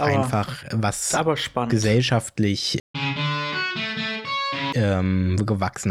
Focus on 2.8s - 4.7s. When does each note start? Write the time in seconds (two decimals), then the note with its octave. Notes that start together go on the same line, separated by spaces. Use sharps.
2.95 C#3
3.16 D3
3.53 F#4
3.76 A3
3.97 A3
4.25 C#5
4.52 C#3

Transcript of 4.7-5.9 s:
ähm, gewachsen